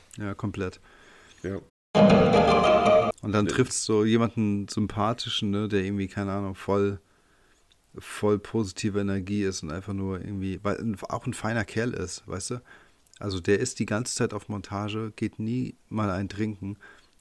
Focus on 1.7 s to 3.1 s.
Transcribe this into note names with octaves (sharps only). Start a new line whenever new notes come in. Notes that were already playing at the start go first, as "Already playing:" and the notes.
G2 A#2 C#3 E3 G#3
A2 D#3 E3 F#3 B3
A#3 D4 G#4 F5
G4 D5 C6 D6
E4 F4 D#5
A2 D#5 D6